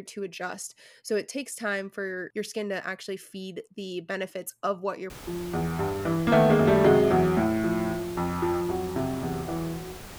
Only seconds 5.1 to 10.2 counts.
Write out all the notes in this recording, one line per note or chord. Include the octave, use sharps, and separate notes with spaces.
F3
E2
G2
E3
A#3
D#3 A3 B3
G#3 A#3
F#2
G3 A3
C3 F#3 G#3
E2 F#3
A2
F3
F3
F2
F3
F2 F#3
C3
E2
E3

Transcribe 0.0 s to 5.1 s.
to adjust. So it takes time for your skin to actually feed the benefits of what you're